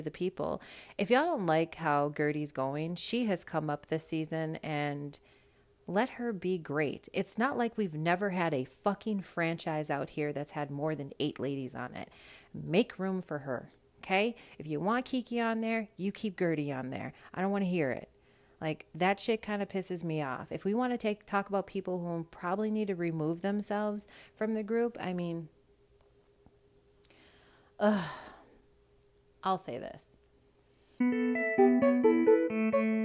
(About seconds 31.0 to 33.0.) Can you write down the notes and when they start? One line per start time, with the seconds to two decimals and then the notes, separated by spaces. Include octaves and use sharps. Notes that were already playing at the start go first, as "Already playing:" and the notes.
Already playing: B3
31.12 A4
31.35 E5
31.58 B3 G4
31.82 B3 C#5
32.04 E4 A4
32.27 A4 B4
32.50 A3
32.73 A3 C#5